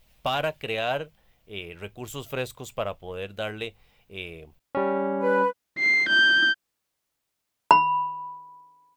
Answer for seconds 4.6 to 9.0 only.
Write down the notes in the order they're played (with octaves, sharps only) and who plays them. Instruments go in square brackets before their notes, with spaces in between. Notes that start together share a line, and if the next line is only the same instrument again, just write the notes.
[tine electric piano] G3 C#4
[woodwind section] B4
[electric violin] C7
G6
[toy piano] B5